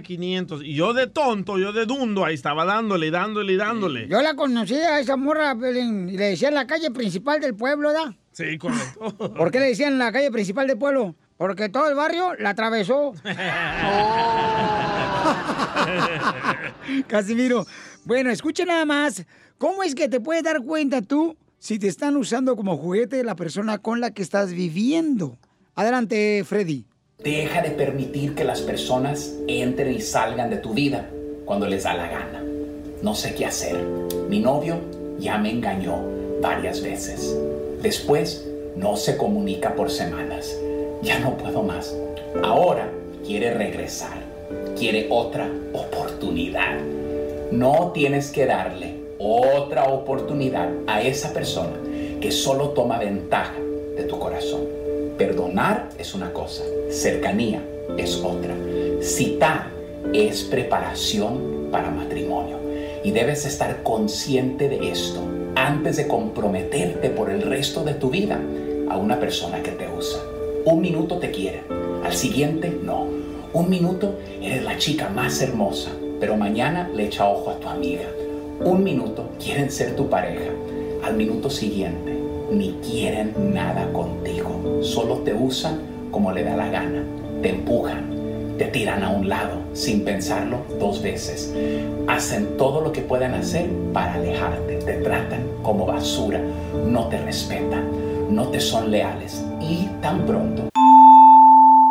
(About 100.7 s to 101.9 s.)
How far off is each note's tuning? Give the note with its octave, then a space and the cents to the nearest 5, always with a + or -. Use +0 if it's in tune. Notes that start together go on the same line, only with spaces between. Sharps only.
C4 +0 A5 +5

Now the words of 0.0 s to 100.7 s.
500. Y yo de tonto, yo de dundo, ahí estaba dándole, dándole, dándole. Yo la conocí a esa morra y le decían la calle principal del pueblo, ¿da? Sí, correcto. ¿Por qué le decían la calle principal del pueblo? Porque todo el barrio la atravesó. Casimiro. Bueno, escuche nada más. ¿Cómo es que te puedes dar cuenta tú si te están usando como juguete la persona con la que estás viviendo? Adelante, Freddy. Deja de permitir que las personas entren y salgan de tu vida cuando les da la gana. No sé qué hacer. Mi novio ya me engañó varias veces. Después no se comunica por semanas. Ya no puedo más. Ahora quiere regresar. Quiere otra oportunidad. No tienes que darle otra oportunidad a esa persona que solo toma ventaja de tu corazón. Perdonar es una cosa, cercanía es otra. Citar es preparación para matrimonio. Y debes estar consciente de esto antes de comprometerte por el resto de tu vida a una persona que te usa. Un minuto te quiere, al siguiente no. Un minuto eres la chica más hermosa, pero mañana le echa ojo a tu amiga. Un minuto quieren ser tu pareja, al minuto siguiente ni quieren nada contigo. Solo te usan como le da la gana, te empujan, te tiran a un lado sin pensarlo dos veces. Hacen todo lo que pueden hacer para alejarte, te tratan como basura, no te respetan, no te son leales. Y tan pronto